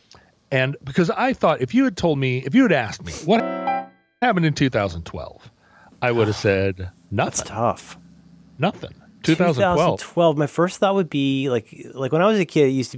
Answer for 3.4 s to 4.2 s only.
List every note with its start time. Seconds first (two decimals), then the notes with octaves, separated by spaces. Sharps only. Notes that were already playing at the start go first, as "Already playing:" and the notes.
Already playing: F#3 C4 E4 E5
3.67 G5